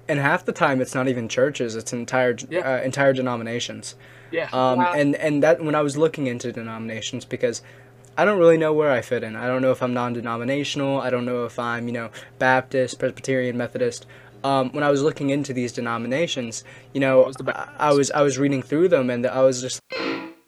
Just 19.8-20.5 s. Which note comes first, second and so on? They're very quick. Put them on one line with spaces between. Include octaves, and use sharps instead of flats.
C5 A#4 E4